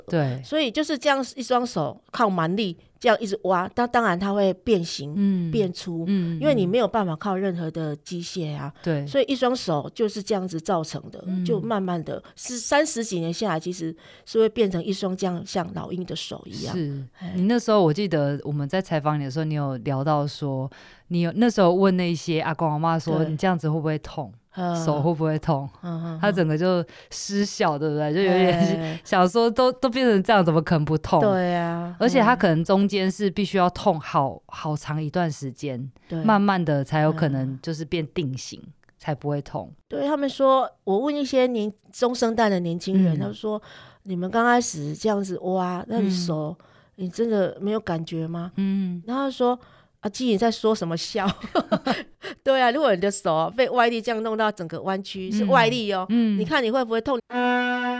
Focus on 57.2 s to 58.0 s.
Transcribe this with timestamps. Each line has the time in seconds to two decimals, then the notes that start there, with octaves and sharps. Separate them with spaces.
57.31 B3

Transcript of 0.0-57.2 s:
对，所以就是这样一双手靠蛮力这样一直挖，它当然它会变形、变粗，嗯因为你没有办法靠任何的机械啊。对，所以一双手就是这样子造成的，就慢慢的是三十几年下来，其实是会变成一双这样像老鹰的手一样。是你那时候我记得。我们在采访你的时候，你有聊到说，你有那时候问那些阿公阿妈说，你这样子会不会痛？手会不会痛？他整个就失效，对不对？就有点 想说，都都变成这样，怎么可能不痛？对呀，而且他可能中间是必须要痛好好长一段时间，慢慢的才有可能就是变定型，才不会痛。对他们说，我问一些年中生代的年轻人，他说，你们刚开始这样子挖，那你手。你真的没有感觉吗？嗯，然后说阿基你在说什么笑？对啊，如果你的手被外力这样弄到整个弯曲，是外力哦。嗯，你看你会不会痛？